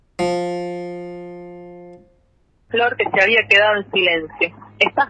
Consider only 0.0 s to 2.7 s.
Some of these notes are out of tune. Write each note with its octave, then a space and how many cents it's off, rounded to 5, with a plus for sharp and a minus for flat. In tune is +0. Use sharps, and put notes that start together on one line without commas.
F3 +10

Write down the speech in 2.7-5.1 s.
Flor que se había quedado en silencio. ¿Estás